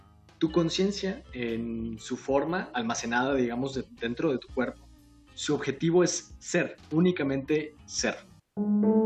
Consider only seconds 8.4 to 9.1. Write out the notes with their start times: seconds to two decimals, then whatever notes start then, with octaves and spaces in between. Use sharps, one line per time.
8.57 G#3
8.83 A3